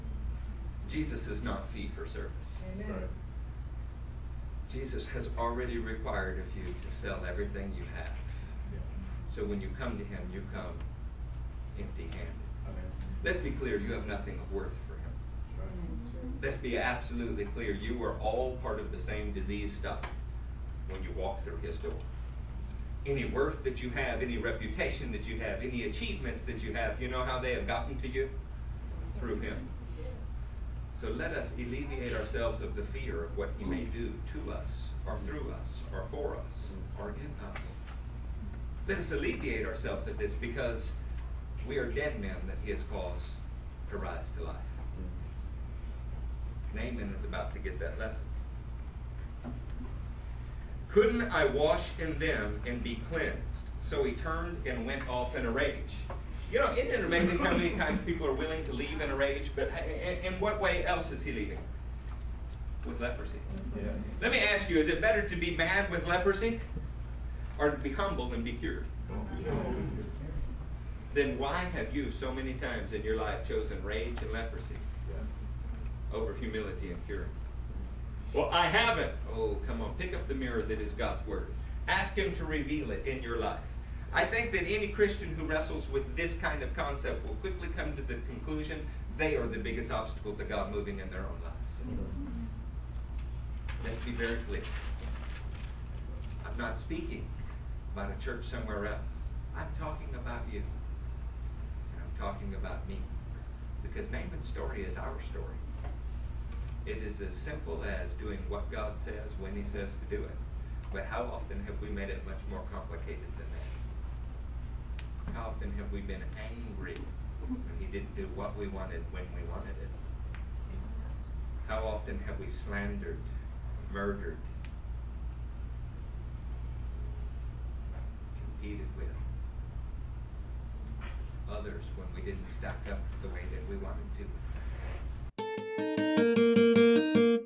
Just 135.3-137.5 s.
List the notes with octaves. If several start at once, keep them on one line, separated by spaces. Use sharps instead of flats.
A4
A4
D#4
D#4
A#3
A#3
A#3
A#3
D#4
A#3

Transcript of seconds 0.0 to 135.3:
Jesus is not fee for service. Amen. Jesus has already required of you to sell everything you have. So when you come to Him, you come empty handed. Let's be clear, you have nothing of worth for Him. Let's be absolutely clear, you are all part of the same disease stuff when you walk through His door. Any worth that you have, any reputation that you have, any achievements that you have, you know how they have gotten to you? Through Him. So let us alleviate ourselves of the fear of what he may do to us, or through us, or for us, or in us. Let us alleviate ourselves of this because we are dead men that he has caused to rise to life. Naaman is about to get that lesson. Couldn't I wash in them and be cleansed? So he turned and went off in a rage. You know, isn't it amazing how many times people are willing to leave in a rage? But uh, in, what way else is he leaving? With leprosy. Yeah. Let me ask you: Is it better to be mad with leprosy, or to be humble and be cured? Then why have you so many times in your life chosen rage and leprosy over humility and cure? Well, I haven't. Oh, come on. Pick up the mirror that is God's Word. Ask Him to reveal it in your life. I think that any Christian who wrestles with this kind of concept will quickly come to the conclusion they are the biggest obstacle to God moving in their own lives. Let's be very clear. I'm not speaking about a church somewhere else. I'm talking about you. And I'm talking about me. Because Naaman's story is our story. It is as simple as doing what God says when He says to do it. But how often have we made it much more complicated than that? How often have we been angry when he didn't do what we wanted when we wanted it? How often have we slandered, murdered, competed with others when we didn't stack up the way that we wanted to?